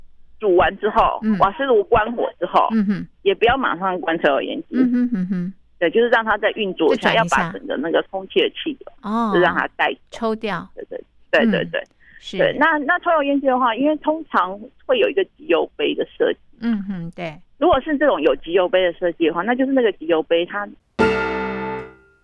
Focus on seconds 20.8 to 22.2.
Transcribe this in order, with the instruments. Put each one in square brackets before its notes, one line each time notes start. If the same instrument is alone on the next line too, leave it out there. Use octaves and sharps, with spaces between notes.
[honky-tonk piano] C2 A4 F6 E7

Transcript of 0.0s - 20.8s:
煮完之后，瓦斯炉关火之后，嗯哼，也不要马上关抽油烟机，嗯哼哼哼，对，就是让它在运作一下，要把整个那个空气的气流哦，就让它带抽掉，对对对对对，是。对，那那抽油烟机的话，因为通常会有一个集油杯的设计，嗯哼，对。如果是这种有集油杯的设计的话，那就是那个集油杯它